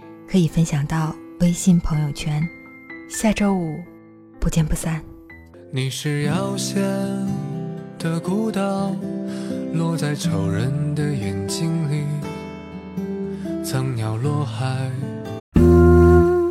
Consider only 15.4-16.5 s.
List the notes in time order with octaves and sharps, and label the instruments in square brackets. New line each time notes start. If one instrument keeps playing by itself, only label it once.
[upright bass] E2 [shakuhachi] F4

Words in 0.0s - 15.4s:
可以分享到。微信朋友圈，下周五不见不散。你是遥线的孤岛，落在愁人的眼睛里。苍鸟落海